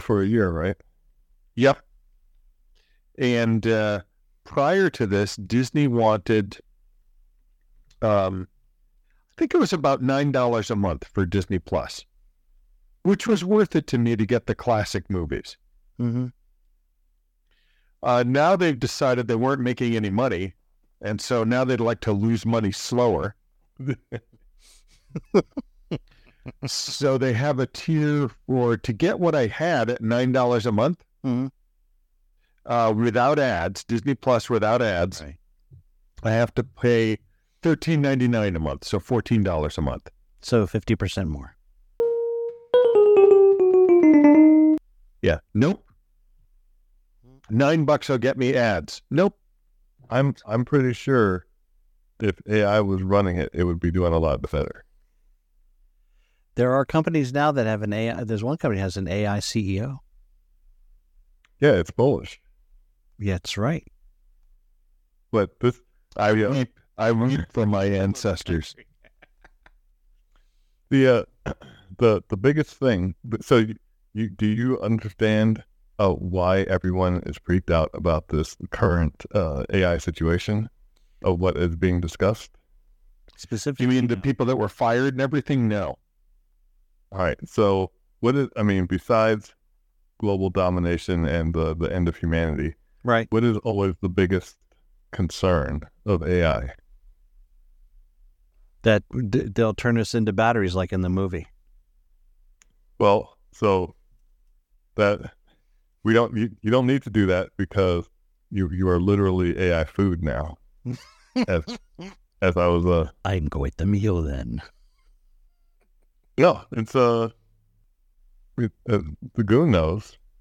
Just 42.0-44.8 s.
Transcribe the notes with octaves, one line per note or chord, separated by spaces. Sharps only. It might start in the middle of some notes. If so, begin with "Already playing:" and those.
Already playing: A#4
B4
A#4
G#4
G#4
G4
G#4
G4
F#4
F#4
F4
D#4
D4
D4
D#4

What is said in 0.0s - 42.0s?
it for a year, right? Yep. And uh, prior to this, Disney wanted, um, I think it was about nine dollars a month for Disney Plus, which was worth it to me to get the classic movies. mm-hmm. Uh, now they've decided they weren't making any money, and so now they'd like to lose money slower. so they have a tier for to get what I had at nine dollars a month. Mhm. uh, without ads, Disney Plus without ads, Right. I have to pay thirteen ninety nine a month, so fourteen dollars a month. So fifty percent more.